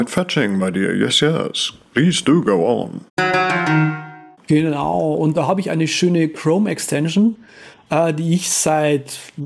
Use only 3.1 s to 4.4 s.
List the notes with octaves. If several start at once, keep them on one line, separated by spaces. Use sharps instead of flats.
F#3
F#3
F3
D#3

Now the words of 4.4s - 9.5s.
Genau, und da habe ich eine schöne Chrome-Extension äh, die ich seit